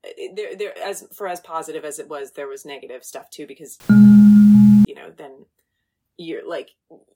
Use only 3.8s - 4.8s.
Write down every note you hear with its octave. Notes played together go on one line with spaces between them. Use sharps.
B2 G#3
B2